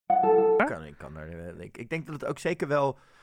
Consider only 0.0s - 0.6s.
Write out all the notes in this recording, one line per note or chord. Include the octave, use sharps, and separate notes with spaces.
F#5
A4
A4